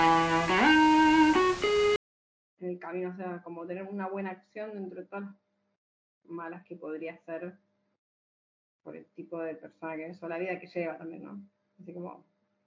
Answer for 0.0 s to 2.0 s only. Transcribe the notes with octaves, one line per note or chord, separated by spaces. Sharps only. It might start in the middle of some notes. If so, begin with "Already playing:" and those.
Already playing: E3
F#3
D#4
F#4
G#4